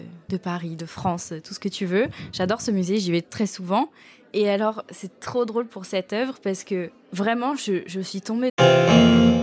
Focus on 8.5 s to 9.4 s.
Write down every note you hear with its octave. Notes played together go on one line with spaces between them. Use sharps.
C3 E3 F4
F2 E3 A#3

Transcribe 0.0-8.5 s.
de, Paris, de France, tout ce que tu veux. J'adore ce musée, j'y vais très souvent. Et alors, c'est trop drôle pour cette œuvre parce que vraiment, je, je suis tombée